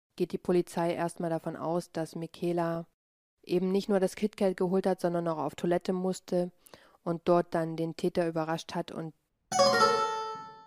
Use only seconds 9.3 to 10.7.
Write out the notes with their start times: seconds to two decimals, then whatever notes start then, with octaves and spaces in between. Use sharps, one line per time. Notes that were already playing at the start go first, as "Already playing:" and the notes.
9.52 F#5
9.59 C#5
9.66 C6
9.73 A#4
9.80 A4